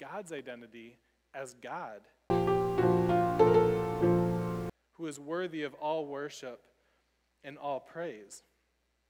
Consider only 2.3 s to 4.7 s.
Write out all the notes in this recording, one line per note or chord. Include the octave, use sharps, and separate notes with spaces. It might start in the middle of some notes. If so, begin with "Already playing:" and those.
Already playing: A#2 F3 G4
G4
A#2 F3 F#4
F4
A#2 F3 A4
A#4
A4
A#2 F3